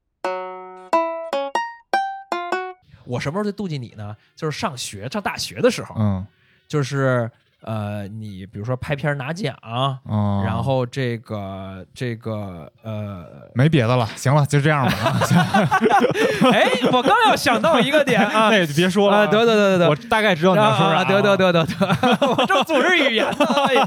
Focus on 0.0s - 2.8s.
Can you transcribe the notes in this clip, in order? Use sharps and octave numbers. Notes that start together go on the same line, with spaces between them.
F#3
E4
C#4
A#5
G5
F4
F#4